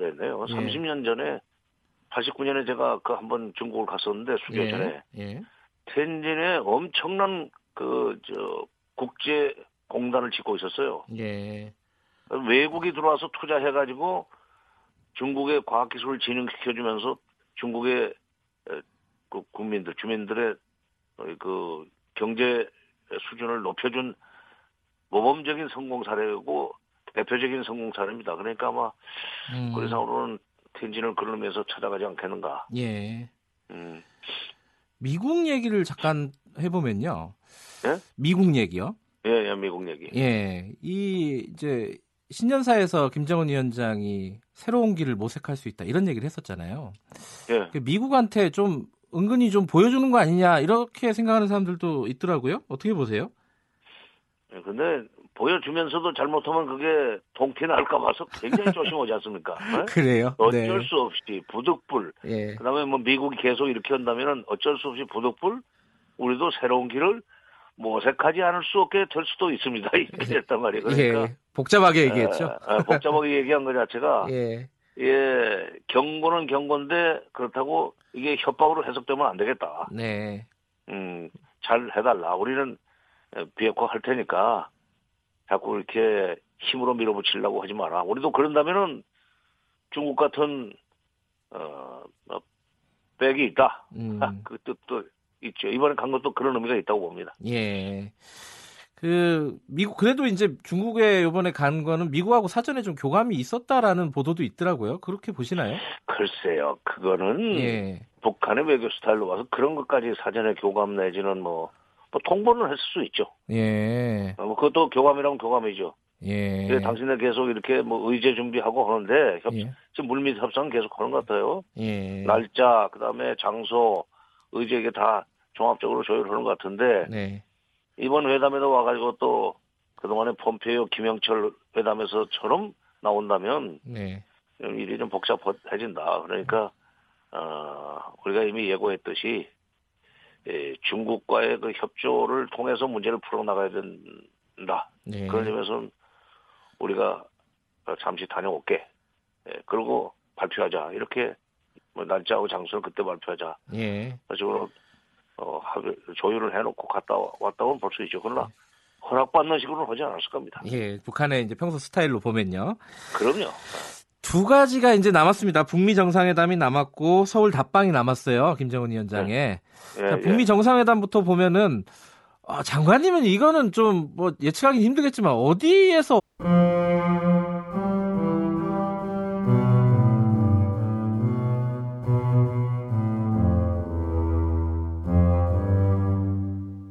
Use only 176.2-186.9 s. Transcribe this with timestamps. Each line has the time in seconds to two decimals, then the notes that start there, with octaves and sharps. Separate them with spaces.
176.43 F3
177.73 G3
178.15 E3
178.58 G3
179.01 G3
179.45 B2
179.88 A2
180.32 G2
180.74 A2
181.17 B2
182.04 B2
182.47 B2
182.90 A2
183.33 F2
183.77 E2
185.06 F2
185.49 G2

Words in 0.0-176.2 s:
됐네요. 예. 30년 전에 89년에 제가 그 한번 중국을 갔었는데 수교 전에 예. 예. 텐진에 엄청난 그저 국제 공단을 짓고 있었어요. 예. 외국이 들어와서 투자해가지고 중국의 과학기술을 진흥시켜주면서 중국의 에, 그 국민들, 주민들의 어, 그 경제 수준을 높여준 모범적인 성공 사례고 대표적인 성공 사례입니다. 그러니까 아마 음, 그래서오로는 텐진을 걸으면서 찾아가지 않겠는가. 예. 음. 미국 얘기를 잠깐 해보면요. 예? 미국 얘기요. 예, 예, 미국 얘기. 예. 이 이제 신년사에서 김정은 위원장이 새로운 길을 모색할 수 있다 이런 얘기를 했었잖아요. 예. 그 미국한테 좀 은근히 좀 보여주는 거 아니냐 이렇게 생각하는 사람들도 있더라고요. 어떻게 보세요? 예, 근데 보여주면서도 잘못하면 그게 동티 날까 봐서 굉장히 조심하지 않습니까? 예? 그래요. 어쩔 수 없이 부득불. 예. 그다음에 뭐 미국이 계속 이렇게 한다면은 어쩔 수 없이 부득불 우리도 새로운 길을 모색하지 않을 수 없게 될 수도 있습니다. 이렇게 됐단 말이에요. 그러니까 예. 복잡하게 얘기했죠. 어, 어, 복잡하게 얘기한 것 자체가 예. 예 경고는 경고인데 그렇다고 이게 협박으로 해석되면 안 되겠다. 네. 음, 잘 해달라. 우리는 비핵화 할 테니까 자꾸 이렇게 힘으로 밀어붙이려고 하지 마라. 우리도 그런다면은 중국 같은 어, 어, 백이 있다. 음. 그 뜻도 있죠. 이번에 간 것도 그런 의미가 있다고 봅니다. 예. 그 미국 그래도 이제 중국에 이번에 간 거는 미국하고 사전에 좀 교감이 있었다라는 보도도 있더라고요. 그렇게 보시나요? 글쎄요, 그거는 예. 북한의 외교 스타일로 봐서 그런 것까지 사전에 교감 내지는 뭐, 뭐 통보는 했을 수 있죠. 예. 어, 뭐 그것도 교감이라면 교감이죠. 예. 예, 당신들 계속 이렇게 뭐 의제 준비하고 하는데 협, 예. 지금 물밑 협상 계속 하는 것 같아요. 예. 날짜, 그다음에 장소, 의제 이게 다 종합적으로 조율하는 것 같은데 네. 이번 회담에도 와가지고 또 그동안에 폼페이오 김영철 회담에서처럼 나온다면 네. 좀 일이 좀 복잡해진다. 그러니까 어, 우리가 이미 예고했듯이 예, 중국과의 그 협조를 통해서 문제를 풀어나가야 된다. 네. 그런 점에서는 우리가 잠시 다녀올게. 예, 그리고 발표하자. 이렇게 뭐 날짜하고 장소를 그때 발표하자. 예. 식으로 어, 합의, 조율을 해놓고 갔다 와- 왔다고는 볼수 있죠. 그러나 허락받는 식으로는 하지 않았을 겁니다. 예. 북한의 이제 평소 스타일로 보면요. 그럼요. 두 가지가 이제 남았습니다. 북미 정상회담이 남았고 서울 답방이 남았어요. 김정은 위원장의. 예, 자, 예. 북미 정상회담부터 보면은 아, 장관님은 이거는 좀뭐 예측하기 힘들겠지만 어디에서